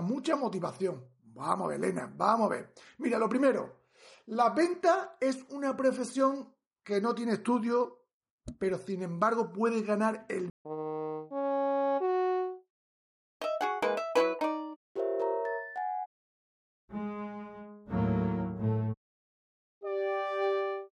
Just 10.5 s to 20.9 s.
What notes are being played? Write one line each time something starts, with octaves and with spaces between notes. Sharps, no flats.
D#3
C#4
F#4
D#5 E5
F#4 G#4 F#5
E3 G#3 A#3 B4
E5
F#3 C4 E4 B4
D#4 D5
F4 G4 A#4 C5 C#5 E5
A#4 C#5 E5 A#5
A6
F#5 G#5
G#3
D#2 A2 F#3 A#3
A2 A3
G4 D5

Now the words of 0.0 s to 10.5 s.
mucha motivación. Vamos a ver, Elena, vamos a ver. Mira, lo primero, la venta es una profesión que no tiene estudio, pero sin embargo puedes ganar el